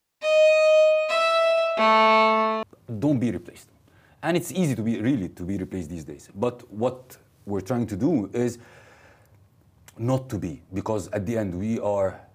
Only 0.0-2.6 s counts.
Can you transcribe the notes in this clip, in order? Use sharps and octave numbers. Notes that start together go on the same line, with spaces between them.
D#5
E5
A3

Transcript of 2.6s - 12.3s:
don't be replaced. And it's easy to be really to be replaced these days. But what we're trying to do is not to be, because at the end we are